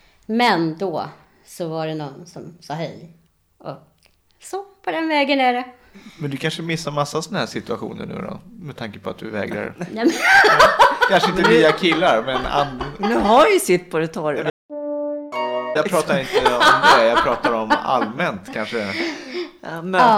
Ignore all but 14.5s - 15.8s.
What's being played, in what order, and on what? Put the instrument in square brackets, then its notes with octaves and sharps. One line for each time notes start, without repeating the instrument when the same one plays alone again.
[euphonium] D4
[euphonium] B2 [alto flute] D#5 [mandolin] A#5 C6 C#6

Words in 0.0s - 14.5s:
Men då så var det någon som sa hej. Och så, på den vägen är det. Men du kanske missar massa sådana här situationer nu då? Med tanke på att du vägrar. kanske inte nya killar, men... And... Nu har ju sitt på det torra.